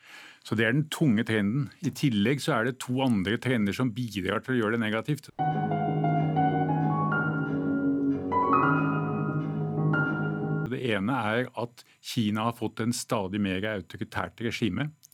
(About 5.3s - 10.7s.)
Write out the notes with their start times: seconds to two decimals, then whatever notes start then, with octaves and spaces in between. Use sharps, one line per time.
5.39 D#3 F#5
5.55 G#2
5.71 G#2 F5
5.88 D#3
6.04 D#3 F5
6.20 F#2
6.36 F#2 F#5
6.52 D#3
6.68 D#3 G#5
6.85 G#2
6.90 C#6
7.01 G#2
7.12 F6
7.17 D#3
7.33 C#3
7.50 F#2
7.66 F#2
7.82 C#3
7.98 C#3
8.14 F#2
8.31 F#2 B5
8.43 C#3 C#6
8.53 D#6
8.63 D#3 F6
8.79 G#2
8.96 G#2
9.12 D#3
9.28 D#3
9.44 G#2
9.61 G#2
9.77 D#3
9.93 D#3 F6
10.09 G#2
10.25 G#2
10.42 D#3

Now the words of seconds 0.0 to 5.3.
Så Det er den tunge trenden. I tillegg så er det to andre trender som bidrar til å gjøre det negativt.